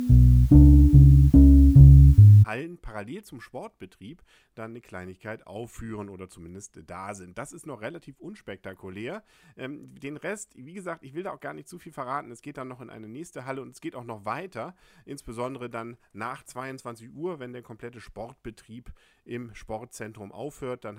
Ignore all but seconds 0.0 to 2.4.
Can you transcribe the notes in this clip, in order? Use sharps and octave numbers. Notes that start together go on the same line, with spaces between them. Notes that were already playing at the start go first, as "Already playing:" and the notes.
Already playing: B3
B1 B2
C#2 C#3 D4
C#2 C#3
C#2 C#3 C#4
C#2 C#3
G#2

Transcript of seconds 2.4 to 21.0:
Hallen parallel zum Sportbetrieb dann eine Kleinigkeit aufführen oder zumindest da sind. Das ist noch relativ unspektakulär. Ähm, den Rest, wie gesagt, ich will da auch gar nicht zu viel verraten. Es geht dann noch in eine nächste Halle und es geht auch noch weiter, insbesondere dann nach 22 Uhr, wenn der komplette Sportbetrieb im Sportzentrum aufhört, dann